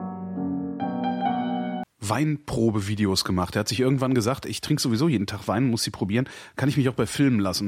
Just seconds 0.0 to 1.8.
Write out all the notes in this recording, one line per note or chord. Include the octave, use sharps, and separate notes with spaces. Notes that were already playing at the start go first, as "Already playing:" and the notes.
Already playing: G2 F#3 A#3
F#2 D3 A#3
B2 F#3 B3 G5
G5
G5
B2 F#3 A#3 F#5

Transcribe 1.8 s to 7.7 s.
Weinprobevideos gemacht. Er hat sich irgendwann gesagt, ich trinke sowieso jeden Tag Wein, muss sie probieren, kann ich mich auch bei filmen lassen.